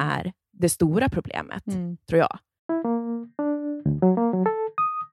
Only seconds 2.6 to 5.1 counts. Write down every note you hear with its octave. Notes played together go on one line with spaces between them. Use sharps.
E4
A#3
D4
D2
F#3
A#3
F#3
A4
D#6